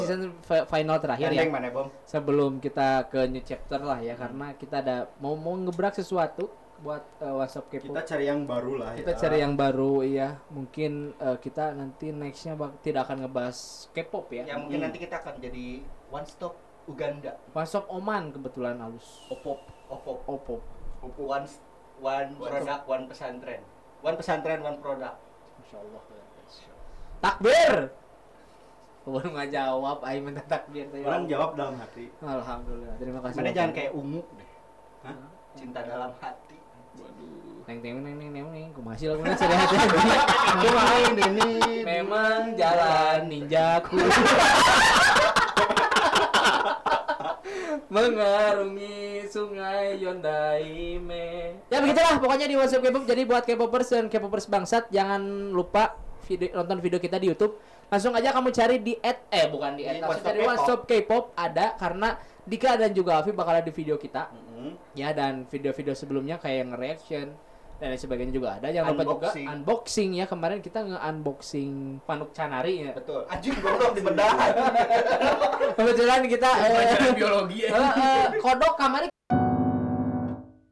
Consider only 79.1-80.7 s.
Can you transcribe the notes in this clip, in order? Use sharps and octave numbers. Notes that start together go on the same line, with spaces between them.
G#1 F2 B2 F#5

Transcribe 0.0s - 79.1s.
season fi- final terakhir ya. Mana, Bom? Sebelum kita ke new chapter lah ya, karena kita ada mau mau ngebrak sesuatu buat uh, WhatsApp K-pop. Kita cari yang baru lah Kita ya. cari yang baru iya. Mungkin uh, kita nanti nextnya tidak akan ngebahas K-pop ya. Ya mungkin Hmm. nanti kita akan jadi One Stop Uganda. WhatsApp Oman kebetulan halus. Opop, opop, Opop. one one produk, one pesantren. One pesantren, one produk. Masya Allah. Takbir. Baru nggak jawab, Aing minta takbir. tadi. Orang jawab dalam hati. Alhamdulillah, terima kasih. Mana jangan kayak ungu deh. Hah? Cinta dalam hati. neng neng neng neng neng neng, kumaha sih lagunya sedih hati. Main ini. Memang jalan ninjaku. Mengarungi sungai Yondaime. Ya begitulah pokoknya di WhatsApp K-pop. Jadi buat K-popers dan K-popers bangsat jangan lupa video, nonton video kita di YouTube. Langsung aja kamu cari di at eh bukan di Di at, langsung WhatsApp cari K-pop. WhatsApp K-pop ada karena Dika dan juga Afi bakal ada di video kita. Hmm. Ya dan video-video sebelumnya kayak yang reaction dan lain sebagainya juga ada. Jangan lupa juga Unboxing. unboxing ya kemarin kita nge-unboxing Panuk Canari ya. Betul. Anjing goblok di bedah. Kebetulan kita eh, biologi eh, eh, kodok kamari